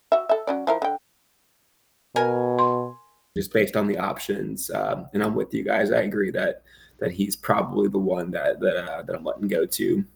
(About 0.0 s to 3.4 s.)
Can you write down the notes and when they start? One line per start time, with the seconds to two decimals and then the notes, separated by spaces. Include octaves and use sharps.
0.12 F#4 E5
0.29 A4 E5
0.47 F#3 C#4 D5
0.67 F3 E4 A#4
0.82 D3 G5
2.16 B2 A#4 G#5
2.59 C6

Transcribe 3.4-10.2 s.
just based on the options, um, and I'm with you guys. I agree that that he's probably the one that that, uh, that I'm letting go to.